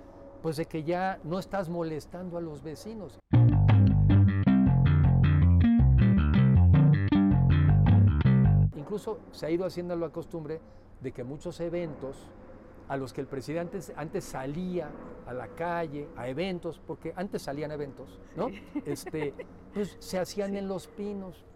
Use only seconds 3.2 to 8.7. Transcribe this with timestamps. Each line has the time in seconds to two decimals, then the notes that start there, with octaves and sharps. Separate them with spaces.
3.33 A#2 A#3 D4
3.52 G1
3.72 G2 G3 C4
3.90 G1
4.10 G2 G3 D4
4.28 G2
4.47 G3 C4
4.66 F1
4.85 F2 D3
5.04 F1
5.23 F2 D3
5.41 F2
5.60 D3
5.64 A#3
5.79 C2
5.98 A#2 G3
6.17 D2
6.35 C3 G3
6.55 F2
6.73 D3 F3 C4
6.92 G2
7.12 G3 D4
7.31 F1
7.49 F2 D3
7.68 G1
7.88 G2 F3 A#3
8.06 D2
8.25 C3 G3
8.44 G1